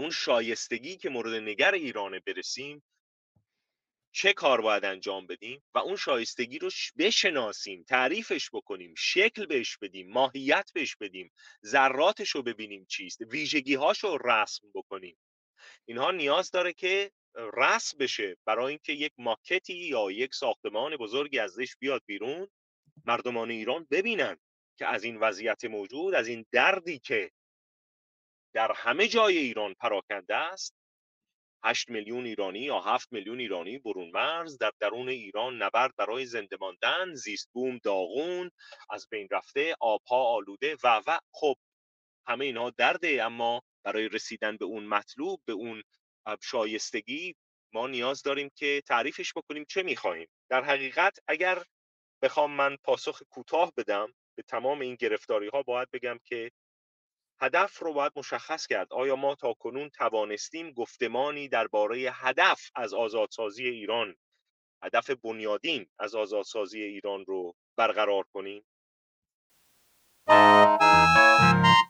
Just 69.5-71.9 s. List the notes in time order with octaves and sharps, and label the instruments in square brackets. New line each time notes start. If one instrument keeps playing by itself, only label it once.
[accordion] G#2 D#5 [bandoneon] G#3 D#4 [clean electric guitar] E5 A5
[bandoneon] E3 D#4 G#4 [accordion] G#5 E6
[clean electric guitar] E2
[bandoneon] A#3 E4 [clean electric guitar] C#5
[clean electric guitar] C#2 G#2 F3 [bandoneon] A#4
[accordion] A#5 C6